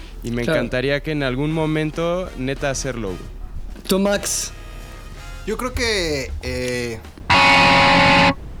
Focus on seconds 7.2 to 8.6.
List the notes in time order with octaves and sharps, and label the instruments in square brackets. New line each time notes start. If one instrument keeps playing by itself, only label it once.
[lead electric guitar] F2 C#4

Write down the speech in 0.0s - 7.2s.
Y me Claro. encantaría que en algún momento, neta, hacerlo, güey. Tú, Max. Yo creo que eh,